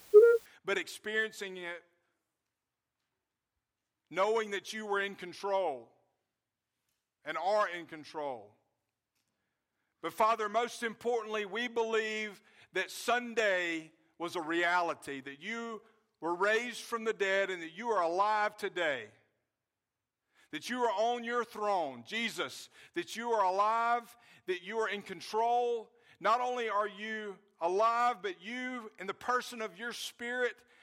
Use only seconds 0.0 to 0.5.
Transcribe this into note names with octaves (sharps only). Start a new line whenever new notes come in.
G#4
A#4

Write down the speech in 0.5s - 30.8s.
but experiencing it knowing that you were in control and are in control. But Father, most importantly, we believe that Sunday was a reality, that you were raised from the dead and that you are alive today. That you are on your throne, Jesus, that you are alive, that you are in control. Not only are you alive, but you, in the person of your Spirit,